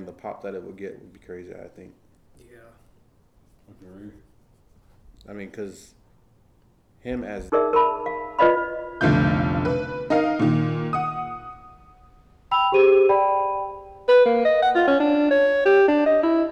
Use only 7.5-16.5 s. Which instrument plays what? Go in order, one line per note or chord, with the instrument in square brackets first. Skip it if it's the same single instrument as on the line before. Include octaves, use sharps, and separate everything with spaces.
[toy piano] D#4 G#4 A#4 D5 E5
A#4 A5 B5
F5
F4 B4 D5 D#5 F5 B5
[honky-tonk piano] F1 B1 D3 A3 F4 G6
B4
D#4 A#4 D#5 F5
A#2 D#3
F#5 D#6
[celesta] G5 B5 E6 F7
G4 G#4 C5 D#7
D5 G5 B5
[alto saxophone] B4
A#3
D#5
F#5
F4
C#4
D4
C#5
G4
D4
D#5
E4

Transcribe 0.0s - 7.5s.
the pop that it would get would be crazy. I think. Yeah. agree. I mean, because him as